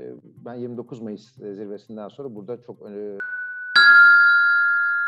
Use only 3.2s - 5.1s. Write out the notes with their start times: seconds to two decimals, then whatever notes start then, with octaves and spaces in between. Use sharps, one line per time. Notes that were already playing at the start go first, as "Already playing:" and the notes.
Already playing: F#6
3.76 F6 G#6